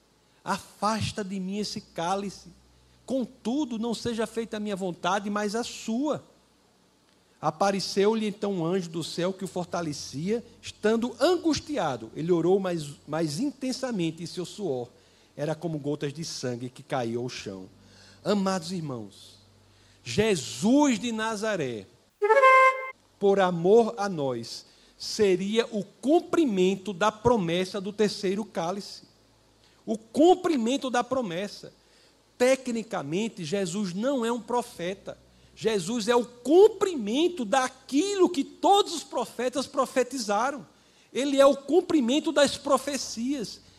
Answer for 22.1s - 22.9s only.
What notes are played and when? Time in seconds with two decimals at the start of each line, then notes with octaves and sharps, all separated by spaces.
22.21 G#4
22.28 A4
22.34 C#5
22.41 C5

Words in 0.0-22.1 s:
Afasta de mim esse cálice. Contudo, não seja feita a minha vontade, mas a sua. Apareceu-lhe então um anjo do céu que o fortalecia, estando angustiado. Ele orou mais, mais intensamente e seu suor era como gotas de sangue que caíam ao chão. Amados irmãos, Jesus de Nazaré,